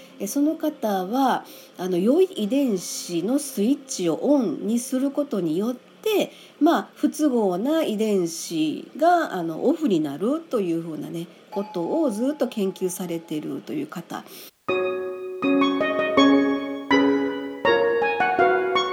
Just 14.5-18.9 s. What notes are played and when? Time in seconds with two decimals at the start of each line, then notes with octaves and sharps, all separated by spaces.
14.69 F#4 C#5 D#6
15.42 C#4 F#4 C#5 D#6
15.61 C#6
15.81 D#5
15.99 D#5
16.17 C#4 G#4 C#5 C#6
16.91 C#4 G#4 B4 B5
17.65 F4 A#4 C#5 A#5
18.02 G#5
18.20 F#5
18.39 F#4 B4 F5
18.75 C#6